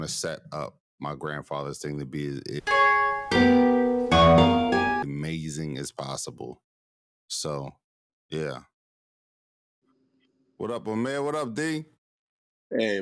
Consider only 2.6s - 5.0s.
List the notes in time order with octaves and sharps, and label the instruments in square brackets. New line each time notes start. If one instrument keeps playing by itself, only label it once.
[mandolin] G#4 C#5
[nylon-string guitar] B3 A#4 [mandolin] G4
[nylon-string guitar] E2 [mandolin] F#5 C#6 D#6
[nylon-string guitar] A#4 [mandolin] F5
[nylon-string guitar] G4 [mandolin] G#5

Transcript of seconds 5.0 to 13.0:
amazing as possible. So, yeah. What up, Amir? What up, D? Hey,